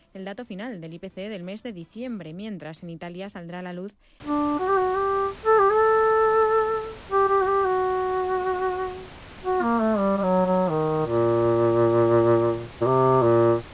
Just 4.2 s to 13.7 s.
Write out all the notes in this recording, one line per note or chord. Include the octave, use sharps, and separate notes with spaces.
D4
F#4
G4
F#4
G4
A4
G4
A4
G4
G4
F#4
G4
F#4
F#4
A#3
A3
G3
G3
F#3
F#3
D#3
A#2
A#2
C3
A#2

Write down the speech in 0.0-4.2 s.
el dato final del IPC del mes de diciembre, mientras en Italia saldrá a la luz